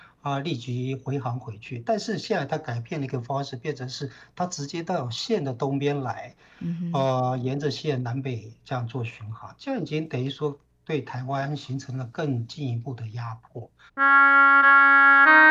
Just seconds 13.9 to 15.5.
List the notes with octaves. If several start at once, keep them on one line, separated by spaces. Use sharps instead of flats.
C#4
C#4
D#4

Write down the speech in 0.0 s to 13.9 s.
啊，立即回航回去。但是现在它改变了一个方式，变成是它直接到线的东边来，呃，沿着线南北这样做巡航，这样已经等于说对台湾形成了更进一步的压迫。